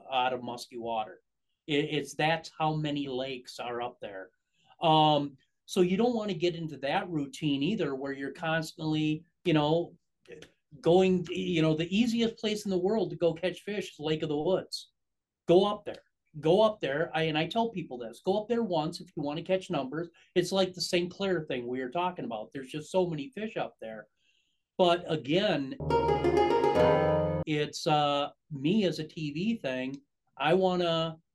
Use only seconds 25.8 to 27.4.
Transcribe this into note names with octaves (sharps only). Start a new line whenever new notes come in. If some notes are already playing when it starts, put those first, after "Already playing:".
Already playing: D#2 C#3
A#4
G#4
F4
G#4
A#4
G#4
F2 D#3 B4